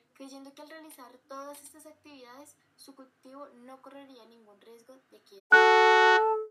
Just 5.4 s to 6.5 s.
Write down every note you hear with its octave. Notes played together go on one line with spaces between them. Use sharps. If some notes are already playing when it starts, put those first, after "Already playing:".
F#4 A4 A5 F#6